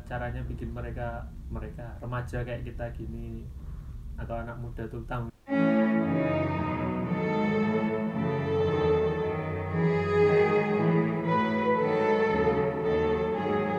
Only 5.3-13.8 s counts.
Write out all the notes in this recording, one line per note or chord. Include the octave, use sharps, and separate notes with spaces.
A2 E3 C#4
F#2 C#3 E3 D#4
E2 B2 F#3
G#2 D#3 F#3 A4
A2 E3
F#2 C#3 E3 A4
E2 D#3 F#3
F#2 D#3 F#3
F#2 E3 G#4
G#2 D#3 F#3
A2 E3
A2 F#3 B4
G#2 D#3 F#3 A4
D#2 C#3 F#3
D#2 D#3 F#3 A4
G#2 D#3 F#3 G#4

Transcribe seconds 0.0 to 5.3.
caranya bikin mereka mereka remaja kayak kita gini atau anak muda tuh tanggung